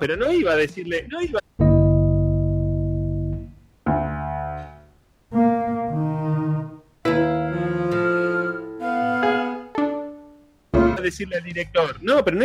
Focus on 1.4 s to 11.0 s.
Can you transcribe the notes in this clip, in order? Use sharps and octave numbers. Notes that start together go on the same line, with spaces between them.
A1 G2 D3 A#3 E4 D#5
D2
A#3
D#3 D#4
D#2 E4 B4 F5
F3
A2 F6
B3 F5
G#4
D4 A4
C#2 A#2 C#3 A3 F4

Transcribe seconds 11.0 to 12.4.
a decirle al director, no, pero no